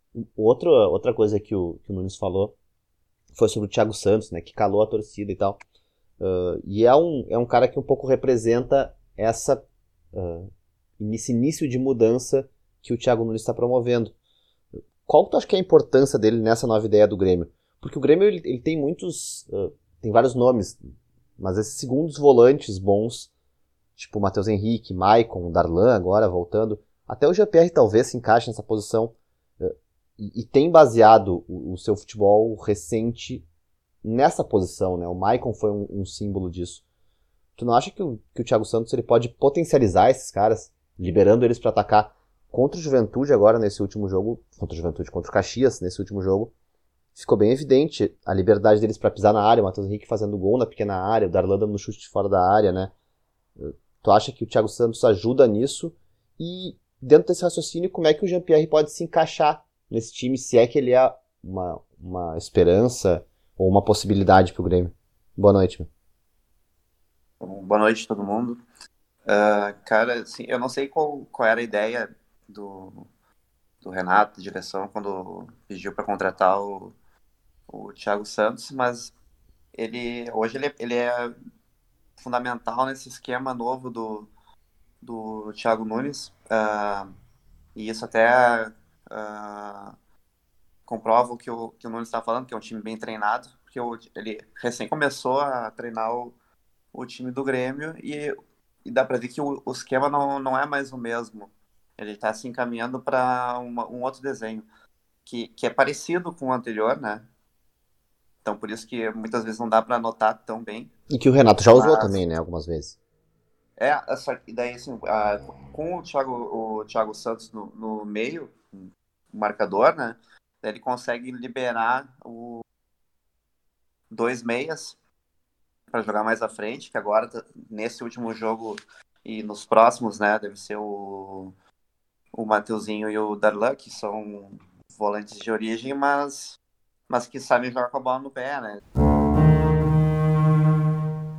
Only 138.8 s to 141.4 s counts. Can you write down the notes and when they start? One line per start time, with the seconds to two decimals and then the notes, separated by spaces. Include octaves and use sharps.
138.96 D2
139.35 D#3
139.83 D#3